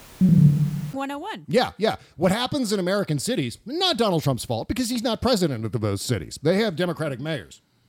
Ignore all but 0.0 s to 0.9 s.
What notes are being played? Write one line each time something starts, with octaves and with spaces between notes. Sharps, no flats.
F#3
E3
D3